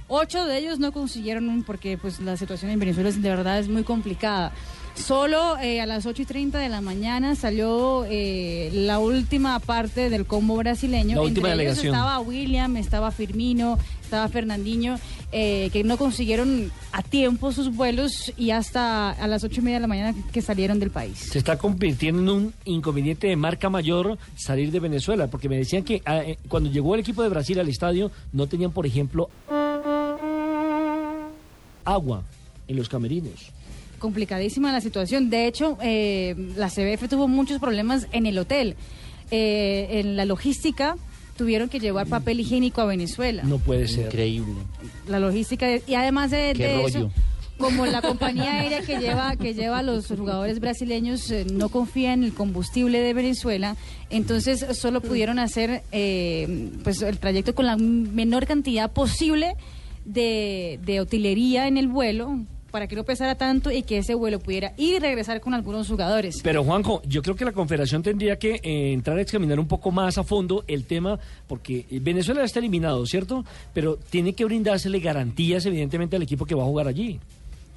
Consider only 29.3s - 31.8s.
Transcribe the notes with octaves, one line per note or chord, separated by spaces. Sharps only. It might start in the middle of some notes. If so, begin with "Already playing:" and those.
D4
D4
D#4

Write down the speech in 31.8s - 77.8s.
agua en los camerinos. Complicadísima la situación. De hecho, eh, la CBF tuvo muchos problemas en el hotel. Eh, en la logística tuvieron que llevar papel higiénico a Venezuela. No puede ser. Increíble. La logística de- y además de, Qué de rollo. eso, como la compañía aérea que lleva que lleva a los jugadores brasileños eh, no confía en el combustible de Venezuela, entonces solo pudieron hacer eh, pues el trayecto con la menor cantidad posible de, de utilería en el vuelo para que no pesara tanto y que ese vuelo pudiera ir y regresar con algunos jugadores. Pero Juanjo, yo creo que la Confederación tendría que eh, entrar a examinar un poco más a fondo el tema, porque Venezuela está eliminado, ¿cierto? Pero tiene que brindársele garantías, evidentemente, al equipo que va a jugar allí.